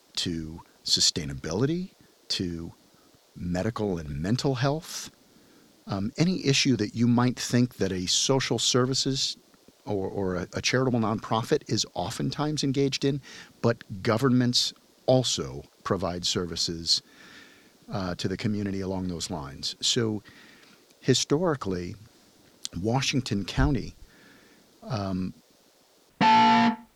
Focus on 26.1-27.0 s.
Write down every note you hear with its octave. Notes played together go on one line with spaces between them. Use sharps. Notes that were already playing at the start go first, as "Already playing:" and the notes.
A#3 A5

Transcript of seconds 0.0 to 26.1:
to sustainability to medical and mental health. Um, any issue that you might think that a social services or, or a, a charitable nonprofit is oftentimes engaged in, but governments also provide services uh, to the community along those lines. So historically, Washington County um,